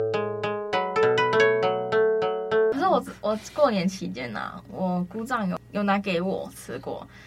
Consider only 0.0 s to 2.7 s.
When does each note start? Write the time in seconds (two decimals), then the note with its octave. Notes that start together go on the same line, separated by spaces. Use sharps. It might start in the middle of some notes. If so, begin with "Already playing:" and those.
Already playing: A2
0.14 G#3
0.43 G#3
0.73 F#3 B4
0.96 A4
1.03 B2
1.18 B4
1.33 A3
1.40 C#5
1.63 F#3
1.92 A3
2.22 F#3
2.51 A3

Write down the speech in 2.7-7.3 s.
可是我我过年期间呢、啊，我姑丈有有拿给我吃过，